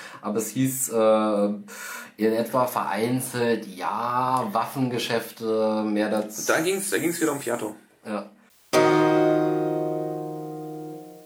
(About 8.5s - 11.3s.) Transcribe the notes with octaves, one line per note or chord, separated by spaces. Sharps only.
D#3 F3 F#4 D#5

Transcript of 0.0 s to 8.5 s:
Aber es hieß äh, in etwa vereinzelt, ja, Waffengeschäfte, mehr dazu. Da ging's, da ging's wieder um Piatto. Ja,